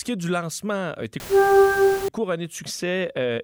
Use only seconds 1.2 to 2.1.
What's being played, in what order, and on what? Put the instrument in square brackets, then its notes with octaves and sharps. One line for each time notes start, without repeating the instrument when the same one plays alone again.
[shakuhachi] G4